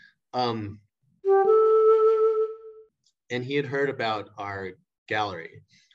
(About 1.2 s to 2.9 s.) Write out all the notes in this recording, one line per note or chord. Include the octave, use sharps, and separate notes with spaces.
G4
A4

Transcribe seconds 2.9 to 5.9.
and he had heard about our gallery